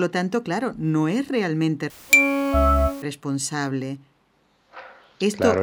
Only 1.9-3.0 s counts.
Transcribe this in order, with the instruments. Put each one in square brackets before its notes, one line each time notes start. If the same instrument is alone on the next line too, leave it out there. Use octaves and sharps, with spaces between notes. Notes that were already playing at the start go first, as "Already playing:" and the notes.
[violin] C#4 [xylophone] D7
[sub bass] C#2 [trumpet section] E5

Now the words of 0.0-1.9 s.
lo tanto, claro, no es realmente